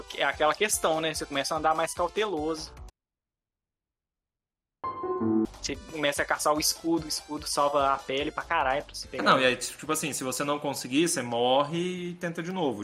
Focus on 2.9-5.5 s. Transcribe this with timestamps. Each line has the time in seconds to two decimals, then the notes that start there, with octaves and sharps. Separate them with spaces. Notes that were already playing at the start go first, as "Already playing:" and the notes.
4.84 C6
5.03 F#4
5.20 A2